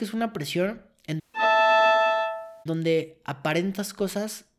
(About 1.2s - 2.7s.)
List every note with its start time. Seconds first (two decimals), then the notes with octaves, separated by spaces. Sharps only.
1.36 E5 A5